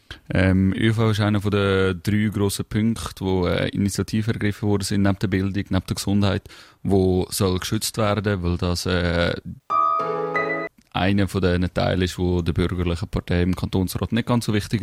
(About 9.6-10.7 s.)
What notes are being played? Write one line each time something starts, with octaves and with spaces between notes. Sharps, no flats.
E5 D6 D#6
E3 C#4 G#4 A4 B4
C#5 E5 D#6 B6